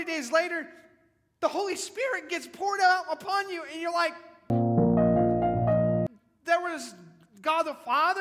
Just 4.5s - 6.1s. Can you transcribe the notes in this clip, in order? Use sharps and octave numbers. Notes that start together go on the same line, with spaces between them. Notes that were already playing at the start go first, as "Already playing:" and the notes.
Already playing: A#2 C4
A#1 A#4
D#5
F3 F5
F5
A#2
D#5